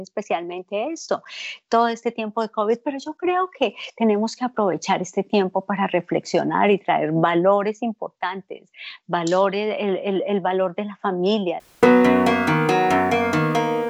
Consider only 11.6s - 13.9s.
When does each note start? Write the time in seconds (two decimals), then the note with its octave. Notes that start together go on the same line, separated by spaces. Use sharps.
11.83 F#3 B3
12.04 F#2
12.26 A#3
12.47 D#3
12.69 F#3
12.90 F#2
13.11 A#3
13.33 D#3
13.55 A#3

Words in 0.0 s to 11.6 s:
especialmente esto, todo este tiempo de COVID, pero yo creo que tenemos que aprovechar este tiempo para reflexionar y traer valores importantes, valores, el, el valor de la familia,